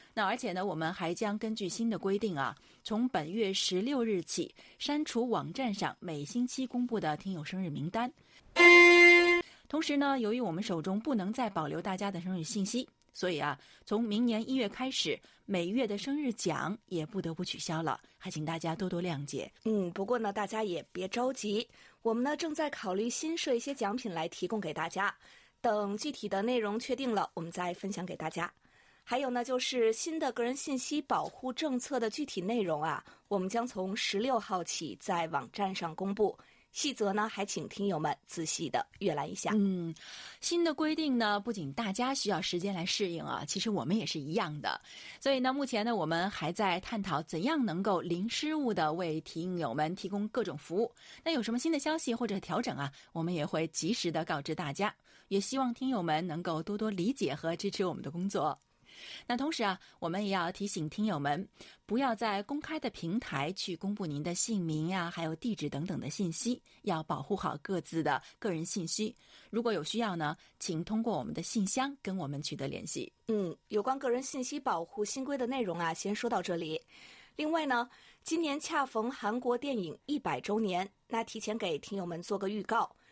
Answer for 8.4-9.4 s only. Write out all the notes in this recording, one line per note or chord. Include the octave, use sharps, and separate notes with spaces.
F4 C6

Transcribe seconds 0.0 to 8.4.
那而且呢，我们还将根据新的规定啊，从本月十六日起删除网站上每星期公布的听友生日名单。